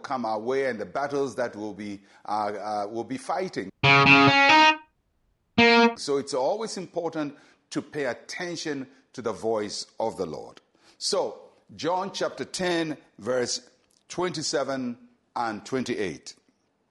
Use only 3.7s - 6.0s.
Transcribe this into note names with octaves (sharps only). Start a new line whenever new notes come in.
C#3
C#3
C#4
D#4
A#3